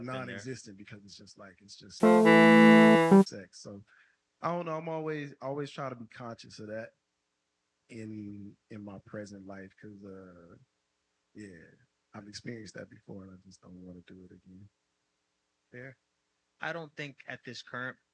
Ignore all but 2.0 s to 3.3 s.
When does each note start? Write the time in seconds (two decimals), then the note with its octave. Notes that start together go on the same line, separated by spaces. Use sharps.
2.03 F3 A3
2.25 E3
3.11 G3